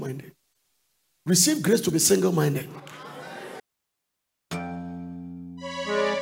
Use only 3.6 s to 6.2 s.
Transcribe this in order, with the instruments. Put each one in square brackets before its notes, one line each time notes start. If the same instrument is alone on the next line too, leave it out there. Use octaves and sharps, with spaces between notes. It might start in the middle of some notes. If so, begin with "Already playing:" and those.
[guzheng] F2 G5
[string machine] C#5 B5
[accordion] G#3 [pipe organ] D5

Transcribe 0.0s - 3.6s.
minded. Receive grace to be single minded.